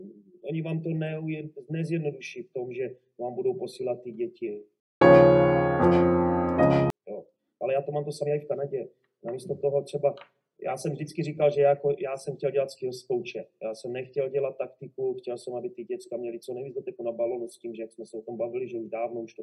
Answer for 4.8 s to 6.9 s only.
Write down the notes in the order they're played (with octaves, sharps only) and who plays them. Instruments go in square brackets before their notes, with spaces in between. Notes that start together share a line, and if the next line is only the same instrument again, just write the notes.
[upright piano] D#2 C#3 F3 C#5
F2 F3
C#2 C#3 F3 D#5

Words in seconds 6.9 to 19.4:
Jo. Ale já to mám to samé i v Kanadě. Namísto toho třeba, já jsem vždycky říkal, že jako, já jsem chtěl dělat skills coache. Já jsem nechtěl dělat taktiku, chtěl jsem, aby ty děcka měly co nejvíc doteku na balonu s tím, že jak jsme se o tom bavili, že už dávno už to